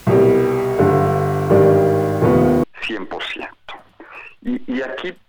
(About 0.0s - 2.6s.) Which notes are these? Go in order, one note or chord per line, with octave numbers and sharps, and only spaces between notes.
C2 B2 G3
G1 G2 D3
G#1 G2 D#3 G3 D4
F1 D#2 D#3 B3 F4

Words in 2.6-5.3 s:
100%. Y, y aquí,